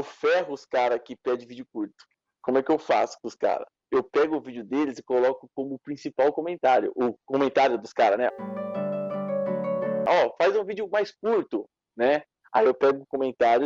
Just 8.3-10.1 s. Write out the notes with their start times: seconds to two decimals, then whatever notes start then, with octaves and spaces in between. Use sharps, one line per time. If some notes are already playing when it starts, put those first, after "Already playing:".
Already playing: G4 A4 C#5
8.38 A2 G3 B4
8.56 D5
8.74 D3 G3 E5
8.92 E5
9.10 D3 G3 D5
9.28 C#5
9.46 D3 F#3 A3 B4
9.64 C#5
9.81 D3 F#3 A3 A4